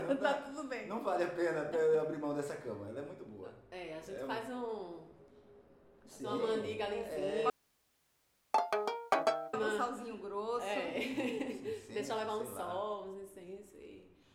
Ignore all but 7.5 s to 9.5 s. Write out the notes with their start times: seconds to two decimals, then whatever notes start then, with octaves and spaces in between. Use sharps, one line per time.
8.54 F5 A5
8.73 G#3
8.87 A#4
9.12 D#3 E3 C#4
9.27 D#3 E5